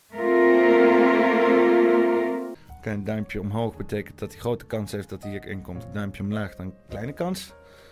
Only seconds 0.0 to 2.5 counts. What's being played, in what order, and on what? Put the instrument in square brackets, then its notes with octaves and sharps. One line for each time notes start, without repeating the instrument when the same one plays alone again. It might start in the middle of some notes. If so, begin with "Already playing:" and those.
[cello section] A3 A#3 C4 F4 A#4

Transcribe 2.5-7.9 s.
Een duimpje omhoog betekent dat hij grote kans heeft dat hij hierin komt. Duimpje omlaag dan kleine kans.